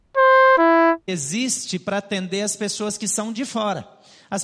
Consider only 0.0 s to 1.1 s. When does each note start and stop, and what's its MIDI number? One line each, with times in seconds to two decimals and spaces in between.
0.17 0.54 72
0.58 0.91 64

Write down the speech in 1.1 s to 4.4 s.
existe para atender as pessoas que são de fora as